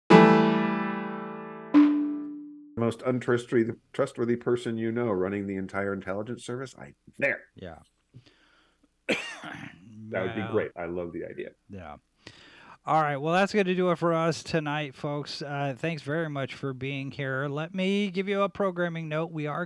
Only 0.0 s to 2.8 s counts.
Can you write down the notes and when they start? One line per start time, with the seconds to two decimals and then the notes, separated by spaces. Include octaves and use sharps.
0.10 E3 G3 A3
1.74 D4